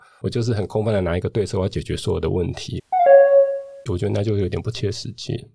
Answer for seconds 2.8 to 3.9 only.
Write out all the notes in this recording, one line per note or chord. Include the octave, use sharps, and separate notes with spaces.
F#5
F5
C#5